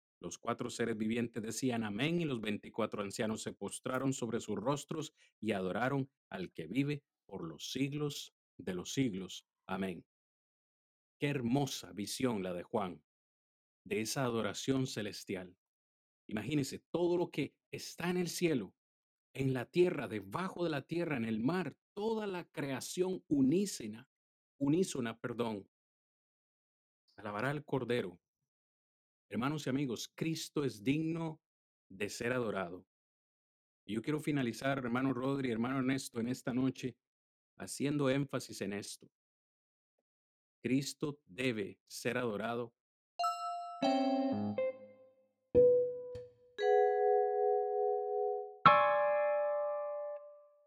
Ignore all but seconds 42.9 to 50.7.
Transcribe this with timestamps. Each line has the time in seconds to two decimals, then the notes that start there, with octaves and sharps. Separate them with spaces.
43.19 F5 E6
43.82 C4 C#4 E5 G5
44.32 G#2
44.58 C5
45.55 B4
46.58 G#4 B4 F#5
48.66 D5 G#5 C6 C#6 E6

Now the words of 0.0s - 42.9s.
Los cuatro seres vivientes decían amén y los veinticuatro ancianos se postraron sobre sus rostros y adoraron al que vive por los siglos de los siglos. Amén. Qué hermosa visión la de Juan, de esa adoración celestial. Imagínense todo lo que está en el cielo, en la tierra, debajo de la tierra, en el mar, toda la creación unísona, unísona, perdón. Alabará al Cordero. Hermanos y amigos, Cristo es digno de ser adorado. Y yo quiero finalizar, hermano Rodri, hermano Ernesto, en esta noche, haciendo énfasis en esto. Cristo debe ser adorado